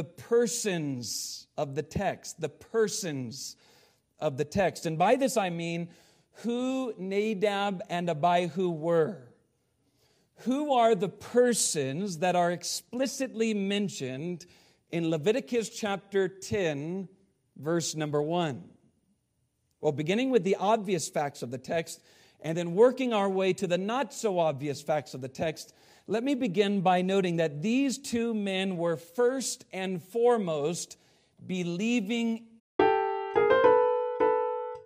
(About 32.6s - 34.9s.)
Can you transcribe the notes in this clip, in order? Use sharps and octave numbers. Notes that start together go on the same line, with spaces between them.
G4 A4
G#4 A#4
A#4 C5
A4 B4
A4 B4